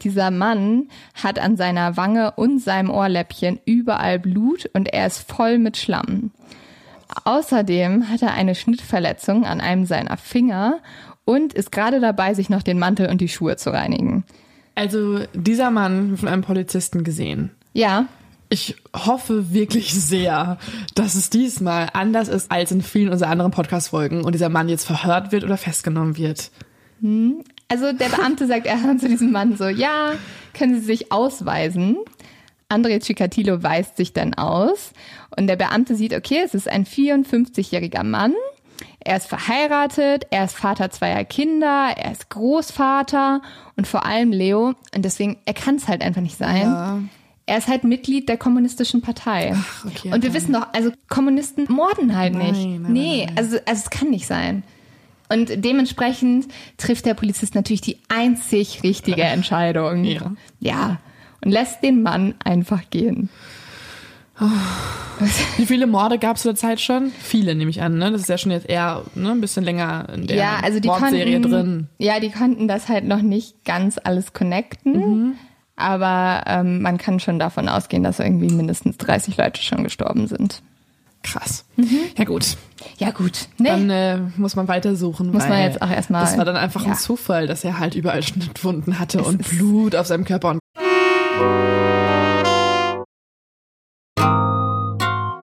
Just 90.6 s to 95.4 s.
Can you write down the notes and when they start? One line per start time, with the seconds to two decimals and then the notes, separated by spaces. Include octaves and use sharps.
90.79 D#4 F4 F#4
91.38 G2 B3 F#4
92.07 D4
92.44 F4
94.17 G#2 E3 A#3 C4 D#6
95.00 F#4 F5 C6